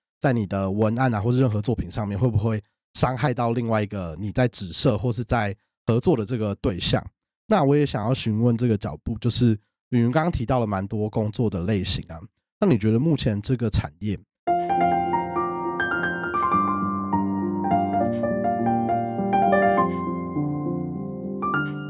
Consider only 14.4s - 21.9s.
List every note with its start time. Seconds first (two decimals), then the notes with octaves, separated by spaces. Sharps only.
14.47 F3 F5
14.69 G5
14.77 F2 F5
14.92 G5
15.06 F3
15.13 A#5
15.35 F3 D6
15.65 F3
15.80 G6
15.91 F3 F6
16.03 G6
16.23 F3 F6
16.34 D6
16.43 C6
16.52 G2 D6
16.68 C6
16.82 G2
17.13 G2 A#5
17.42 F3
17.64 G5
17.71 G2 F5
17.93 F5
18.00 A#2 D5
18.23 D5
18.31 G3
18.44 F5
18.59 A#2
18.66 G5
18.88 A#2 F5
19.18 G3
19.33 G5
19.42 F5
19.47 G3 D5
19.62 F5
19.77 F2 C6
20.07 F2
20.36 D3
20.65 F2
20.95 G3
21.24 G3
21.42 D6
21.54 D3 F6